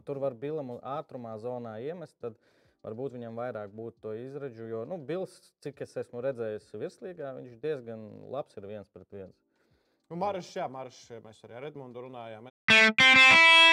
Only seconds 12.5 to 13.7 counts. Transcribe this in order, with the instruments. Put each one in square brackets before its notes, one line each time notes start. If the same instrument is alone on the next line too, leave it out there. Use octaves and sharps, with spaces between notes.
[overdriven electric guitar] A3
C4
C4
E4